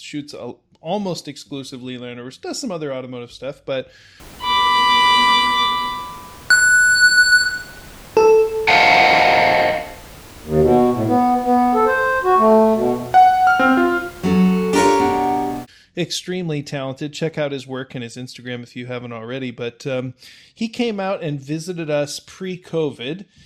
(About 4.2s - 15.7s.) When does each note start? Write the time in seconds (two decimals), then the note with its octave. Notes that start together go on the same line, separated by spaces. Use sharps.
4.43 B5 D6
6.50 F#6
8.17 A4
8.68 A#4 C5 D#5 F5 F#5 A5
10.42 D#2
10.60 B2
10.92 A2
11.07 B3
11.44 B3
11.74 A4
11.87 C5
12.24 F#4
12.38 A3
12.75 B2
13.14 F#5
13.47 F6
13.59 C4
13.77 F4
14.23 F#3 C#4 A4
14.73 D4 F4 G4 A#4 C#5
15.00 B2 D4